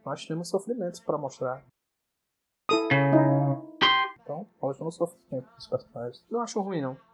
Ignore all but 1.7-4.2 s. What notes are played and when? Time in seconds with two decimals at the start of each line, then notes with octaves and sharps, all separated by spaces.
2.69 E4 A4 D#6
2.91 C#3
3.13 D#4 E4
3.82 G4 C6